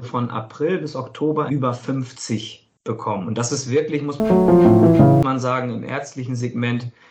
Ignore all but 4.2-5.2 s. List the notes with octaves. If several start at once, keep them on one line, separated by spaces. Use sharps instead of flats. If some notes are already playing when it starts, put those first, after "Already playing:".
Already playing: A3
F#3
F3
A2
E3
C#3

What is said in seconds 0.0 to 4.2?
von April bis Oktober über 50 bekommen. Und das ist wirklich, muss